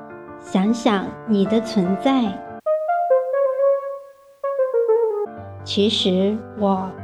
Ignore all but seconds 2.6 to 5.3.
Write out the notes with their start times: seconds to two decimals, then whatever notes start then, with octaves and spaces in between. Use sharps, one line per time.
2.66 D#5
2.88 F5
3.10 C5
3.33 C#5
3.46 C5
3.59 C#5
4.44 C#5
4.59 C5
4.74 A#4
4.88 A4
4.96 A#4
5.04 A4
5.10 G#4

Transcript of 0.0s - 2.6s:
想想你的存在，